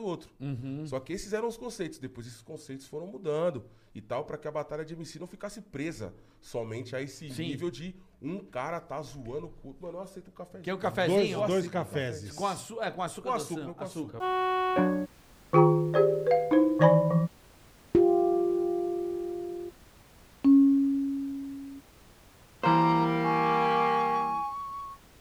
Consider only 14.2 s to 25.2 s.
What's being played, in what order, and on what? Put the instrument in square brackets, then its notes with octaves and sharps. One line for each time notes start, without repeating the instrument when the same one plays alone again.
[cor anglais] F#4
[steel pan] F#3 D4 C#5
[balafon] D#3 F4 G#4 G5 A#5
G4 G#4 C5 D5
B4 F5
D#4 E4 C5
D#3 E3 C5 D5 G#5 B5
E3 F3
[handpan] F4 G4
[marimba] C#4
[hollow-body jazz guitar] E3 C5 [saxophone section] G3 A#3 [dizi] A#5
[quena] G#5 [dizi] C#6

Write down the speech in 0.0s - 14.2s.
outro. Só que esses eram os conceitos. Depois esses conceitos foram mudando e tal, pra que a batalha de MC não ficasse presa somente a esse Sim. nível de um cara tá zoando com o outro. Mano, eu aceito um café. Quer o Dois, cafezinho? dois Assim, cafés. Com açúcar, é, com açúcar Com açúcar, com açúcar.